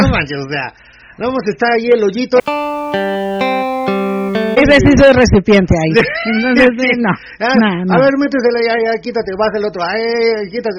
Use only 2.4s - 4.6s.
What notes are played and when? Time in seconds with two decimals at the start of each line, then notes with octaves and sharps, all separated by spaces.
2.48 D4
2.94 G3
3.41 C4
3.88 G3
4.35 A3